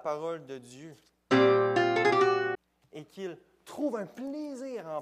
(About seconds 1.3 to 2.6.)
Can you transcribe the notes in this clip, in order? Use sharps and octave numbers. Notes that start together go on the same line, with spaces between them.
A#2 G3 C4 G4
F4
A4
G#4
G4
F#4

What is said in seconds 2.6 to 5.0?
et qu'il trouve un plaisir en